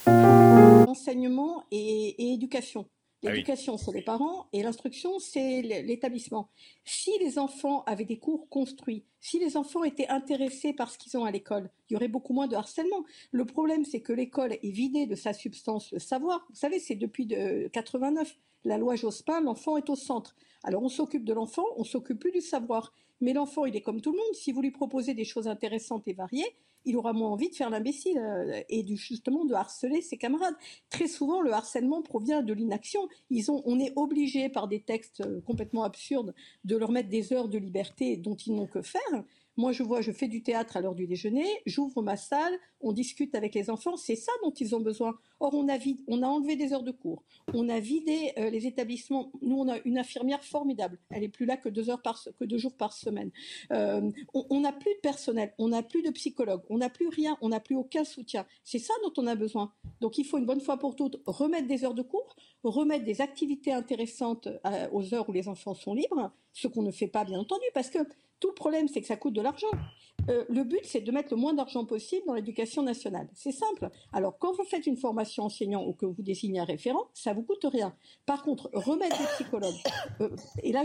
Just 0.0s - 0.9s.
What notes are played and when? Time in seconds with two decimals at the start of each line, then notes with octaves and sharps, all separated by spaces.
0.07 A#2 F4
0.23 G4
0.29 A#2
0.40 F4
0.51 A#3
0.56 G#3 G#4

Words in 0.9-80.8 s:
enseignement et, et éducation. Ah L'éducation, c'est les parents et l'instruction, c'est l'établissement. Si les enfants avaient des cours construits, si les enfants étaient intéressés par ce qu'ils ont à l'école, il y aurait beaucoup moins de harcèlement. Le problème, c'est que l'école est vidée de sa substance, le savoir. Vous savez, c'est depuis de 89. La loi Jospin, l'enfant est au centre. Alors on s'occupe de l'enfant, on s'occupe plus du savoir. Mais l'enfant, il est comme tout le monde. Si vous lui proposez des choses intéressantes et variées, il aura moins envie de faire l'imbécile euh, et justement de harceler ses camarades. Très souvent, le harcèlement provient de l'inaction. Ils ont, on est obligé par des textes euh, complètement absurdes de leur mettre des heures de liberté dont ils n'ont que faire. Moi, je vois, je fais du théâtre à l'heure du déjeuner, j'ouvre ma salle, on discute avec les enfants, c'est ça dont ils ont besoin. Or, on a, on a enlevé des heures de cours, on a vidé euh, les établissements. Nous, on a une infirmière formidable. Elle est plus là que deux heures par que deux jours par semaine. Euh, on n'a plus de personnel, on n'a plus de psychologue, on n'a plus rien, on n'a plus aucun soutien. C'est ça dont on a besoin. Donc, il faut une bonne fois pour toutes remettre des heures de cours, remettre des activités intéressantes euh, aux heures où les enfants sont libres, ce qu'on ne fait pas bien entendu, parce que tout le problème, c'est que ça coûte de l'argent. Le but, c'est de mettre le moins d'argent possible dans l'éducation nationale. C'est simple. Alors, quand vous faites une formation enseignant ou que vous désignez un référent, ça vous coûte rien. Par contre, remettre des psychologues, euh, et là,